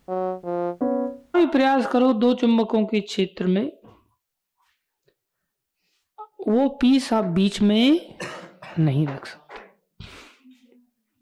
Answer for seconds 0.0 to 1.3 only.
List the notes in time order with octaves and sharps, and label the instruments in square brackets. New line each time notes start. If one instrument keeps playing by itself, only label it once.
[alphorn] F#3
F3
[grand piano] B3 C#4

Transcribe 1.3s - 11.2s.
भी प्रयास करो दो चुंबकों के क्षेत्र में, वो पीस आप बीच में नहीं रख सकते।